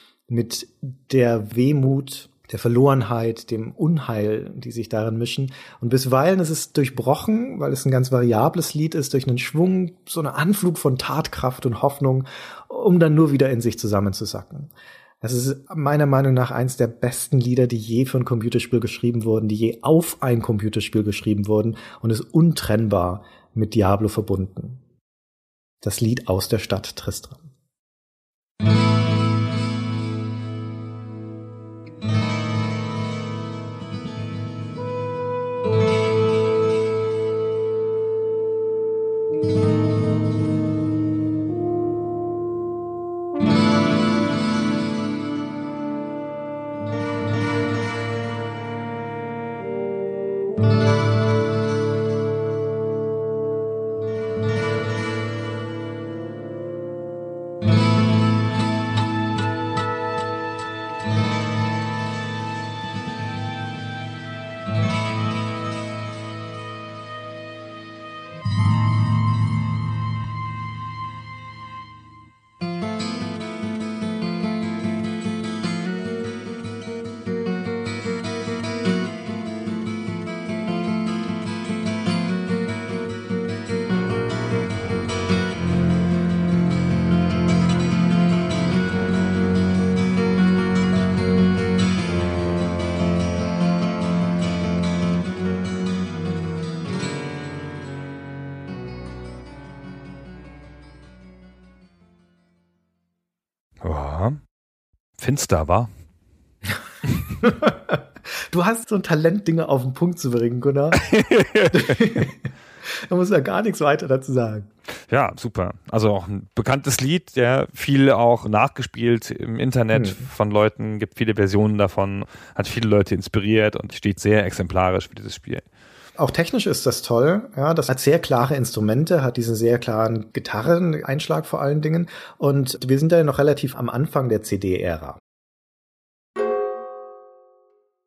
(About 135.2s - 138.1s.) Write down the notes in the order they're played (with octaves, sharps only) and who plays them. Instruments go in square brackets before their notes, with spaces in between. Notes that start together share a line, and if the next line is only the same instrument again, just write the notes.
[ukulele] F#4 G#4 C5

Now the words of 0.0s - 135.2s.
Mit der Wehmut, der Verlorenheit, dem Unheil, die sich darin mischen. Und bisweilen ist es durchbrochen, weil es ein ganz variables Lied ist, durch einen Schwung, so eine Anflug von Tatkraft und Hoffnung, um dann nur wieder in sich zusammenzusacken. Es ist meiner Meinung nach eins der besten Lieder, die je für ein Computerspiel geschrieben wurden, die je auf ein Computerspiel geschrieben wurden und ist untrennbar mit Diablo verbunden. Das Lied aus der Stadt Tristram. Finster war. du hast so ein Talent, Dinge auf den Punkt zu bringen, Gunnar. da muss ja gar nichts weiter dazu sagen. Ja, super. Also auch ein bekanntes Lied, der viel auch nachgespielt im Internet hm. von Leuten, gibt viele Versionen davon, hat viele Leute inspiriert und steht sehr exemplarisch für dieses Spiel. Auch technisch ist das toll. Ja, das hat sehr klare Instrumente, hat diesen sehr klaren Gitarreneinschlag vor allen Dingen. Und wir sind ja noch relativ am Anfang der CD-Ära.